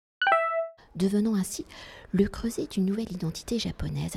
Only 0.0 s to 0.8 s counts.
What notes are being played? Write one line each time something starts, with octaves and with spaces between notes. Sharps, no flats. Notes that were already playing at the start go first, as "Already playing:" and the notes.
F#6
G5
E5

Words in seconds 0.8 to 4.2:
devenant ainsi le creuset d'une nouvelle identité japonaise.